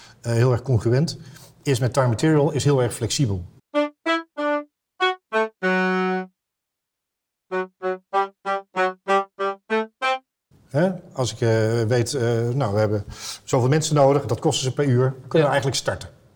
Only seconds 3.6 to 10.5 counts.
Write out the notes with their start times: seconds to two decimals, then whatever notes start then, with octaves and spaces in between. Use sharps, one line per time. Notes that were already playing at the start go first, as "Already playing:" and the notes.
3.75 D4
4.07 E4
4.38 D4
5.01 F#4
5.33 A3
5.63 F#3
7.51 F#3
7.83 F#3
8.14 G3
8.46 G3
8.76 F#3
9.08 G3
9.40 G3
9.70 A3
10.02 C4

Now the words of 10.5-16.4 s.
Hè? Als ik eh, weet, nou we hebben zoveel mensen nodig, dat kosten ze per uur, kunnen we eigenlijk starten.